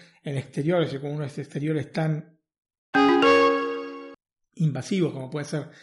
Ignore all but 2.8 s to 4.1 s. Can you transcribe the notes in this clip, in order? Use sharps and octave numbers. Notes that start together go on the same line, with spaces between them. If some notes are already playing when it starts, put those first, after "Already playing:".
C#4 G#4
F4
A#4 C#5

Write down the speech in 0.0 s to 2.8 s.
en exteriores, con unos exteriores tan